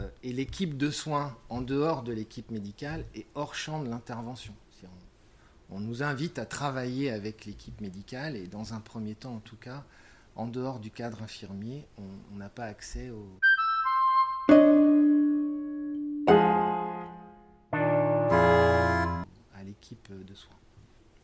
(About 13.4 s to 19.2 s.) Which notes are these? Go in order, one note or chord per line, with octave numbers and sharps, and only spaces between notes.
G6
E6
C6
D4 C#5 D#5
F3 G#3 G#4 F#5
A#2 D#3 D4
F2 E4 F4 G#4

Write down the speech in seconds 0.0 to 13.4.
et l'équipe de soins en dehors de l'équipe médicale est hors champ de l'intervention on nous invite à travailler avec l'équipe médicale et dans un premier temps en tout cas, en dehors du cadre infirmier, on n'a pas accès